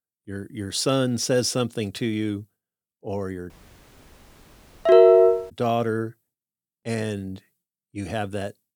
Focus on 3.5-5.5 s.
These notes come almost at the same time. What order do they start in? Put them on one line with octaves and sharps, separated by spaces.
E5 F#4 A#4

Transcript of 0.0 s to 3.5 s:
your your son says something to you or your